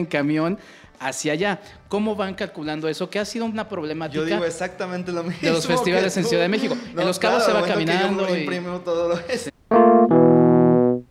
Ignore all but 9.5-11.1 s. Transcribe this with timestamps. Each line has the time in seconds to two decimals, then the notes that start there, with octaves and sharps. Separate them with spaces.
9.71 A3 A#3 F4
10.11 B2 E3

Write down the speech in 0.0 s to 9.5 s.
en camión hacia allá. ¿Cómo van calculando eso? Que ha sido una problemática. Yo digo exactamente lo mismo. de los festivales en. Ciudad de México. En Los Cabos se va momento que caminando Yo y- todo esto.